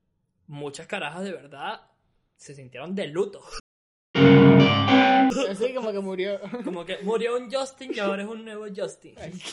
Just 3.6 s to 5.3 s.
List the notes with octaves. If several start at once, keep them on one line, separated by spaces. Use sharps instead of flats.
D2 G2 C#3 F#3 A#4
G#2 D5
C4 B4 C#5 G5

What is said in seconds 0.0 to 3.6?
muchas carajas de verdad se sintieron de luto.